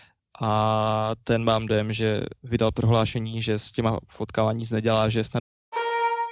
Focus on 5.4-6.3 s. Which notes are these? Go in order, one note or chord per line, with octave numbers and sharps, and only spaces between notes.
A#4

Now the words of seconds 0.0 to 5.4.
a ten mám dojem, že vydal prohlášení, že s těma fotkama nic nedělá, že snad